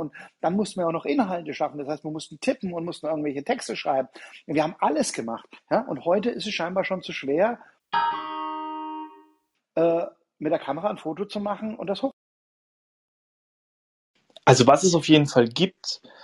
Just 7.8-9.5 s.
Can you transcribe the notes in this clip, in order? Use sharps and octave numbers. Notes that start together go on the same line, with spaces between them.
G#4 A#5 E6 G6
D#4 G4 C#6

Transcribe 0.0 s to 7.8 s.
Und dann mussten wir auch noch Inhalte schaffen. Das heißt, wir mussten tippen und mussten irgendwelche Texte schreiben. Und wir haben alles gemacht, ja, und heute ist es scheinbar schon zu schwer,